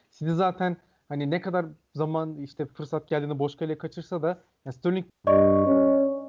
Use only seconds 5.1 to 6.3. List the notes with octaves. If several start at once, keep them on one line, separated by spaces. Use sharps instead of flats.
G2 D5 D#5 C#6
C#4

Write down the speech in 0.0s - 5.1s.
City zaten hani ne kadar zaman işte fırsat geldiğinde boş kaleye kaçırsa da ya Sterling